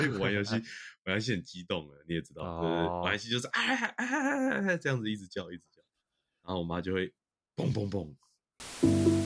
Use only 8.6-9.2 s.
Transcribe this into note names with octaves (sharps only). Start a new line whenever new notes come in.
G1 E4
E4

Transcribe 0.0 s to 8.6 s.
玩游戏，玩游戏很激动了，你也知道，哦对对对玩游戏就是啊啊啊啊这样子一直叫，一直叫，然后我妈就会嘣嘣嘣，